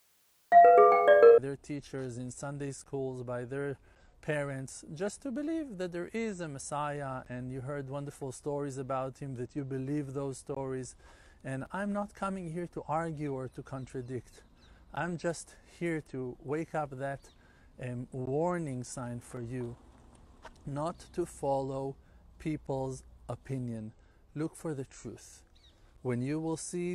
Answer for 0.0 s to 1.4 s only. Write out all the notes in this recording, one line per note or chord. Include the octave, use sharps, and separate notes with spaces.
F5
B4
G#4
G5
D5
A#4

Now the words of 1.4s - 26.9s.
their teachers, in Sunday schools, by their parents, just to believe that there is a Messiah and you heard wonderful stories about him, that you believe those stories. And I'm not coming here to argue or to contradict. I'm just here to wake up that a warning sign for you not to follow people's opinion. Look for the truth. When you will see